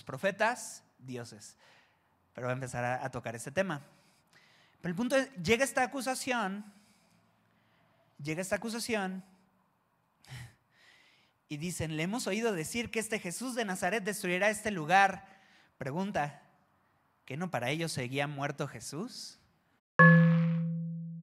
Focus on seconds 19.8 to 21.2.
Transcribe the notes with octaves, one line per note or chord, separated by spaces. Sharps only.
E3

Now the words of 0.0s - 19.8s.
profetas, dioses. Pero voy a empezar a, tocar este tema. Pero el punto es, llega esta acusación, llega esta acusación y dicen, le hemos oído decir que este Jesús de Nazaret destruirá este lugar. Pregunta, ¿qué no para ellos seguía muerto Jesús?